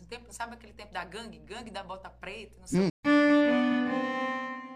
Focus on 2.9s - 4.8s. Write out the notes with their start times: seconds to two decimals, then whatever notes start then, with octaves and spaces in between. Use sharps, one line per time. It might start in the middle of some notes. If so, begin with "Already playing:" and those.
3.05 D4
3.45 B3
3.87 C4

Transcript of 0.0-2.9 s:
No tempo, sabe aquele tempo da gangue? Gangue da bota preta, não sei Hum.